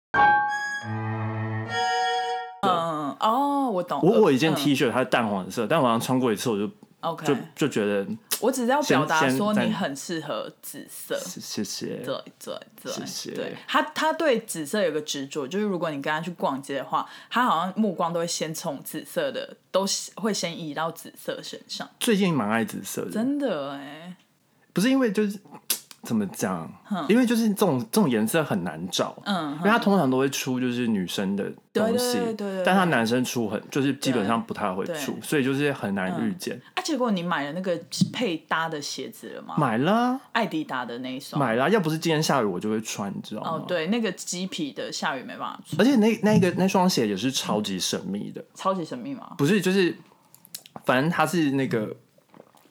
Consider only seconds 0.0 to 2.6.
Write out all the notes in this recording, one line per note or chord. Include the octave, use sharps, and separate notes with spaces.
G#5 C#6 G6
G#6
A2
A#4 F#5 G#6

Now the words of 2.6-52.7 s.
嗯，哦，我懂。我我有一件嗯 T 恤，它是淡黄色，但我好像穿过一次我就 OK，就就觉得 我只是要表达说你很适合紫色。谢谢。对对对，谢谢对他，他对紫色有个执着，就是如果你跟他去逛街的话，他好像目光都会先从紫色的，都会先移到紫色身上。最近蛮爱紫色的，真的哎，不是因为就是怎么讲，因为就是这种这种颜色很难找，嗯因为它通常都会出就是女生的东西，对对对但它男生出很就是基本上不太会出，所以就是很难遇见。啊，结果你买了那个配搭的鞋子了吗？买了啊艾迪达的那一双。买了啊，要不是今天下雨我就会穿，你知道吗？哦，对，那个鸡皮的下雨没办法穿，而且那那个那双鞋也是超级神秘的，超级神秘吗。不是就是反正它是那个